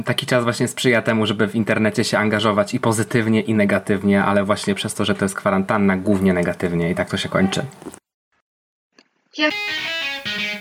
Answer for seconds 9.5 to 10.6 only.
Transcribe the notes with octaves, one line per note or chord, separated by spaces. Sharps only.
G#4
D#4
F#4
E4
C#4
G#3
G#3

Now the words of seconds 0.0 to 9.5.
taki czas właśnie sprzyja temu, żeby w internecie się angażować i pozytywnie, i negatywnie, ale właśnie przez to, że to jest kwarantanna, głównie negatywnie i tak to się kończy. Ja